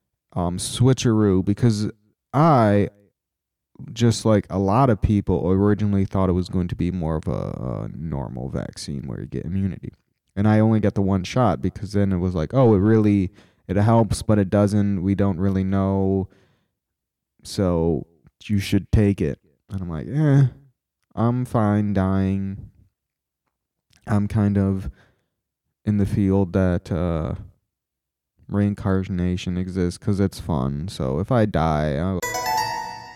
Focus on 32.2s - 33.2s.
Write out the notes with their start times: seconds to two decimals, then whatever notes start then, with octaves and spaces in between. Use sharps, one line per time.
32.23 B4
32.34 F#5
32.46 A5
32.58 A#5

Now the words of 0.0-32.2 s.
um switcheroo because I just like a lot of people originally thought it was going to be more of a, a normal vaccine where you get immunity. And I only got the one shot because then it was like, oh, it really it helps, but it doesn't. We don't really know. So you should take it. And I'm like, eh, I'm fine dying. I'm kind of in the field that uh, reincarnation exists because it's fun. So if I die, I'll,